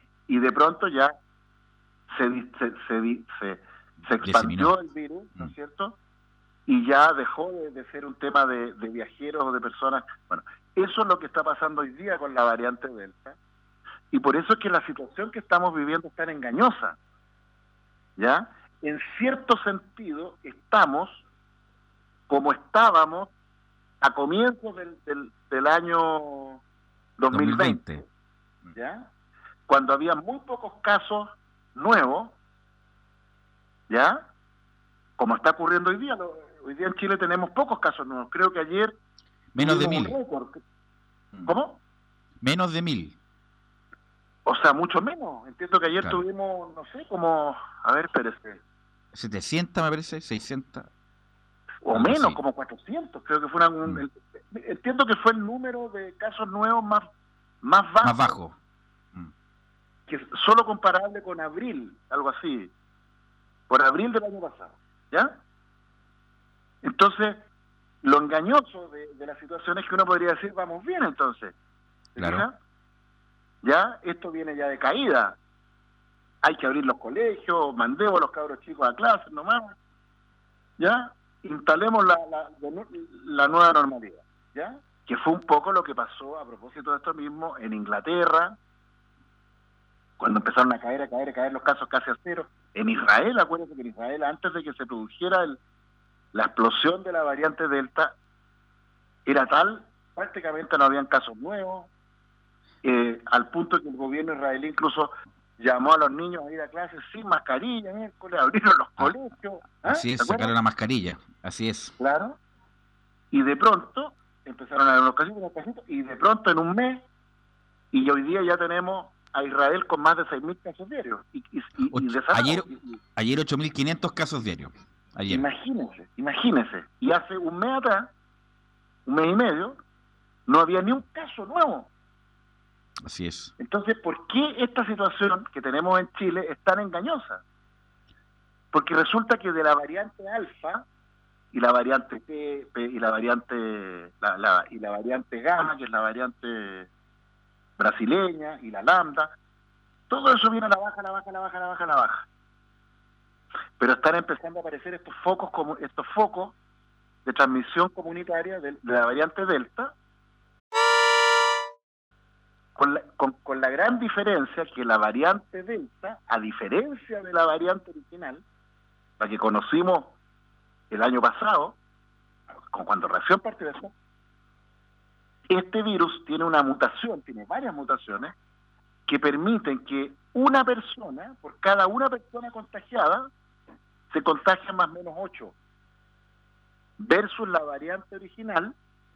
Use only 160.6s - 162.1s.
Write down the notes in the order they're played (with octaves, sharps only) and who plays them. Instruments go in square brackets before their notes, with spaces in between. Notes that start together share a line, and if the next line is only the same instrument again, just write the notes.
[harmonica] A#4 D5 B5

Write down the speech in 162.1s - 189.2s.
con la, con, la gran diferencia que la variante Delta, a diferencia de la variante original, la que conocimos el año pasado, con cuando recién partió eso, este virus tiene una mutación, tiene varias mutaciones, que permiten que una persona, por cada una persona contagiada, se contagian más o menos ocho. versus la variante original,